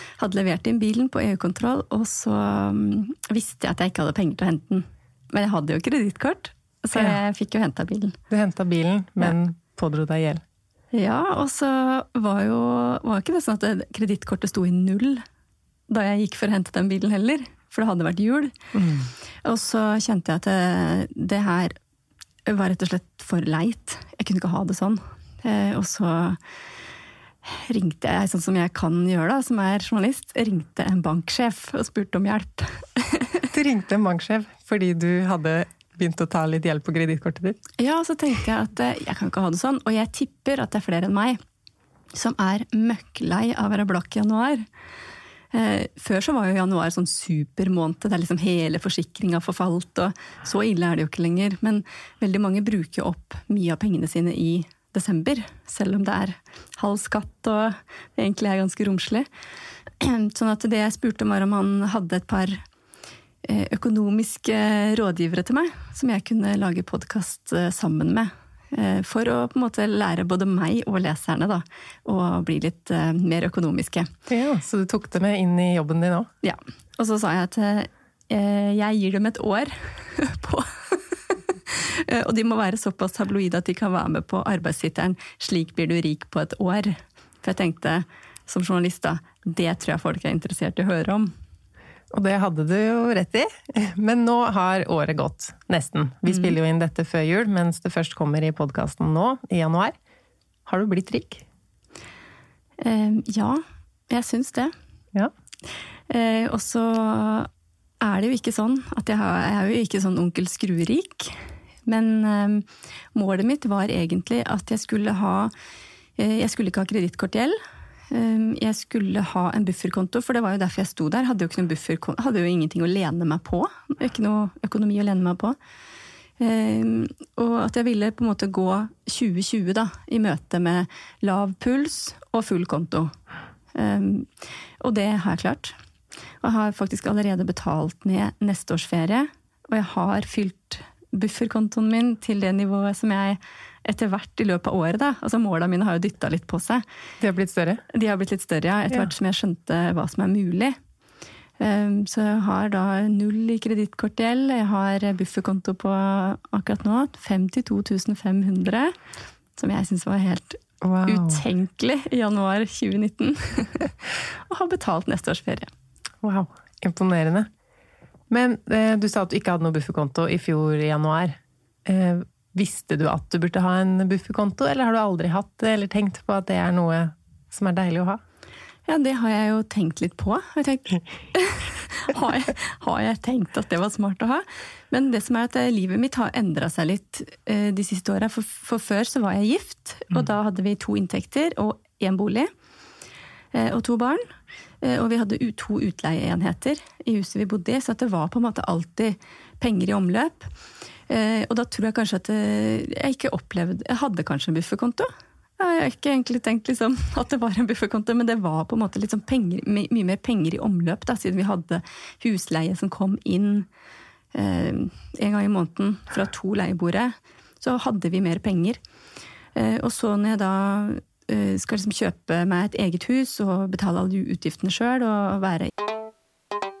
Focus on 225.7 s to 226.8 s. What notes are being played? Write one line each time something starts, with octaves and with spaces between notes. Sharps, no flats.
G#3
A3
G#3
G3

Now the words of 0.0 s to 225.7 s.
hadde levert inn bilen på EU-kontroll, og så mm, visste jeg at jeg ikke hadde penger til å hente den. Men jeg hadde jo kredittkort, så jeg fikk jo henta bilen. Du henta bilen, men ja. pådro deg gjeld? Ja, og så var jo var ikke det sånn at kredittkortet sto i null da jeg gikk for å hente den bilen heller. For det hadde vært jul. Mm. Og så kjente jeg at det, det her var rett og slett for leit. Jeg kunne ikke ha det sånn. Eh, og så ringte jeg, sånn som jeg kan gjøre, da, som er journalist, ringte en banksjef og spurte om hjelp. du ringte en banksjef fordi du hadde begynt å ta litt hjelp på kredittkortet ditt? Ja, så tenkte jeg at eh, jeg kan ikke ha det sånn. Og jeg tipper at det er flere enn meg som er møkklei av å være blakk i januar. Eh, før så var jo januar sånn supermåned, der liksom hele forsikringa forfalt. og Så ille er det jo ikke lenger. Men veldig mange bruker opp mye av pengene sine i desember. Selv om det er halv skatt og det egentlig er ganske romslig. Sånn at det jeg spurte om var om han hadde et par eh, økonomiske rådgivere til meg, som jeg kunne lage podkast eh, sammen med. Eh, for å på en måte lære både meg og leserne da, å bli litt uh, mer økonomiske. Ja, Så du tok det med inn i jobben din òg? Ja. Og så sa jeg at uh, jeg gir dem et år på Og de må være såpass tabloide at de kan være med på arbeidstittelen 'Slik blir du rik på et år'. For jeg tenkte som journalist da, det tror jeg folk er interessert i å høre om. Og det hadde du jo rett i. Men nå har året gått. Nesten. Vi mm. spiller jo inn dette før jul, mens det først kommer i podkasten nå, i januar. Har du blitt rik? Eh, ja, jeg syns det. Ja. Eh, og så er det jo ikke sånn at jeg, har, jeg er jo ikke sånn onkel Skruerik. Men eh, målet mitt var egentlig at jeg skulle ha Jeg skulle ikke ha kredittkortgjeld. Ehm, jeg skulle ha en bufferkonto, for det var jo derfor jeg sto der. Hadde jo, hadde jo ingenting å lene meg på. Ikke noe økonomi å lene meg på. Ehm, og at jeg ville på en måte gå 2020 da, i møte med lav puls og full konto. Ehm, og det har jeg klart. Og jeg har faktisk allerede betalt ned neste års ferie. Og jeg har fylt bufferkontoen min til det nivået som jeg etter hvert i løpet av året, da. Altså måla mine har jo dytta litt på seg. De har blitt større? De har blitt litt større, ja. Etter ja. hvert som jeg skjønte hva som er mulig. Um, så jeg har da null i kredittkortgjeld. Jeg har bufferkonto på akkurat nå 52 500. Som jeg syns var helt wow. utenkelig i januar 2019. og har betalt neste års ferie. Wow. Imponerende. Men eh, du sa at du ikke hadde noe bufferkonto i fjor i januar. Eh, Visste du at du burde ha en bufferkonto, eller har du aldri hatt det, eller tenkt på at det er noe som er deilig å ha? Ja, det har jeg jo tenkt litt på. Har jeg, tenkt, har, jeg, har jeg tenkt at det var smart å ha? Men det som er at eh, livet mitt har endra seg litt eh, de siste åra. For, for, før så var jeg gift, og mm. da hadde vi to inntekter og én bolig. Eh, og to barn. Og vi hadde to utleieenheter i huset vi bodde i, så det var på en måte alltid penger i omløp. Eh, og da tror jeg kanskje at eh, jeg ikke opplevde Jeg hadde kanskje en bufferkonto. Jeg har ikke egentlig tenkt liksom, at det var en bufferkonto, men det var på en måte liksom penger, mye mer penger i omløp, da, siden vi hadde husleie som kom inn eh, en gang i måneden fra to leieboere. Så hadde vi mer penger. Eh, og så når jeg da eh, skal liksom kjøpe meg et eget hus og betale alle utgiftene sjøl og være